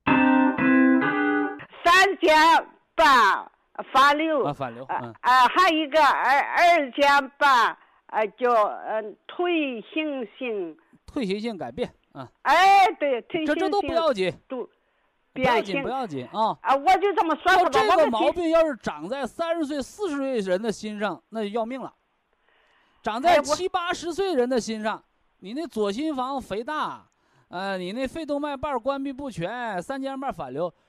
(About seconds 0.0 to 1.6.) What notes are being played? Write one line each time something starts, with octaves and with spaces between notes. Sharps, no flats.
C4 D4 D#4 G4 A5
C4 E4 B4
D4 G4 G#4 B4